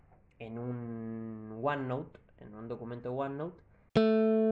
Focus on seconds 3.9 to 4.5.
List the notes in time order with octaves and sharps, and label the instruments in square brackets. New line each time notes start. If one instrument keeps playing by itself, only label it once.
[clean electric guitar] A3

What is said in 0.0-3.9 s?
en un OneNote, en un documento OneNote,